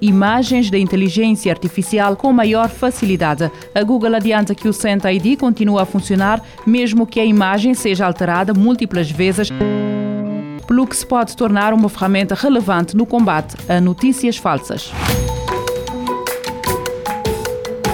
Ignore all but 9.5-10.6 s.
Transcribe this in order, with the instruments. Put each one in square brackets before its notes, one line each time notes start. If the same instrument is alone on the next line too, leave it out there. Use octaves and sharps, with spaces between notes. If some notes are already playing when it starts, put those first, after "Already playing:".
Already playing: [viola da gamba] C3
[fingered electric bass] G#3
[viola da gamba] D3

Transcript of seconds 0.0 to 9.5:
imagens da inteligência artificial com maior facilidade a Google adianta que o Scent ID continua a funcionar, mesmo que a imagem seja alterada múltiplas vezes,